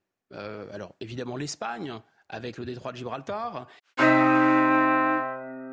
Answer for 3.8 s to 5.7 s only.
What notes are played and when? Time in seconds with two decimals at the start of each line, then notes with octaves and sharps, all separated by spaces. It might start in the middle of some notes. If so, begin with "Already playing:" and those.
3.99 C3 C4 D#4 D#5 E5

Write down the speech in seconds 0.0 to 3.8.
alors évidemment l'Espagne, avec le détroit de Gibraltar.